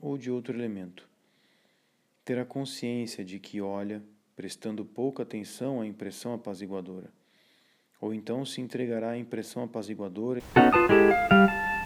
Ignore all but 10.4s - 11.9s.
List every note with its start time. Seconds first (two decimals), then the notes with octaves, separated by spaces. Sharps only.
10.56 B3 C#4 D#4 F#4 A4
10.73 F4 B4 A5 D#6
10.89 G#3 E4 G4 A4
11.11 F5
11.31 G3 F5
11.48 A5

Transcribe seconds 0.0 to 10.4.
ou de outro elemento. Terá consciência de que olha, prestando pouca atenção à impressão apaziguadora ou então se entregará à impressão apaziguadora